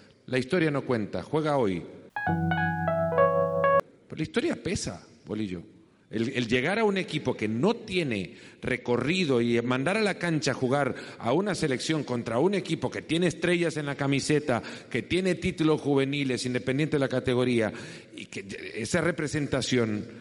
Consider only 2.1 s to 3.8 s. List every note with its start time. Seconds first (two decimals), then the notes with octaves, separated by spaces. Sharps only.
2.16 G#5
2.27 F#2 E3 F#5
2.51 F#5
2.57 G#5
2.88 E5
3.12 B4
3.18 C#5
3.64 C#5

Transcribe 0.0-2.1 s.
La historia no cuenta, juega hoy.